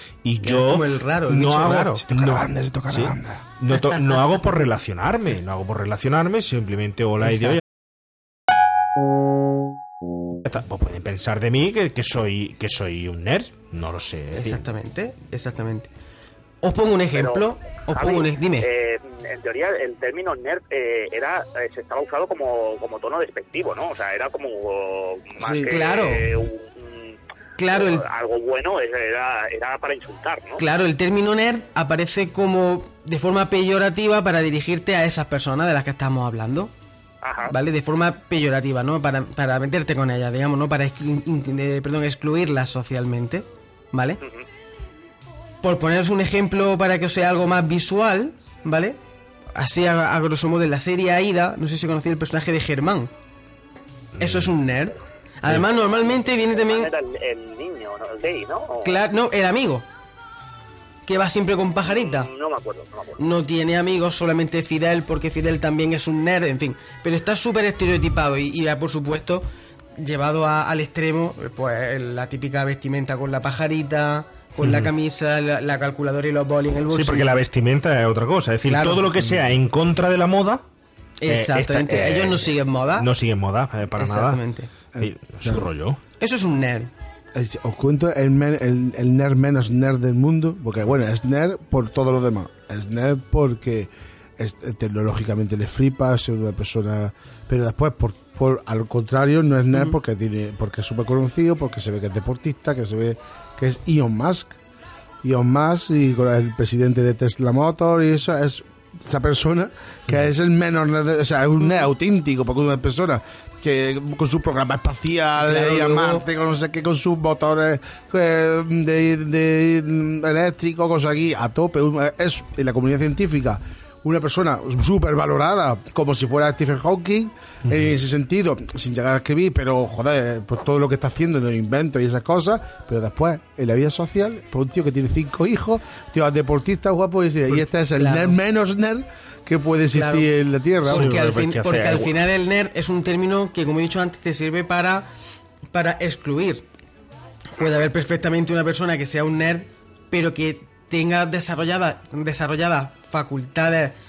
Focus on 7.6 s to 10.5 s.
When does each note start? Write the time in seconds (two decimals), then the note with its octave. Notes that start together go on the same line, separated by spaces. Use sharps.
8.48 F#5 G#5
8.96 C#3
10.02 F2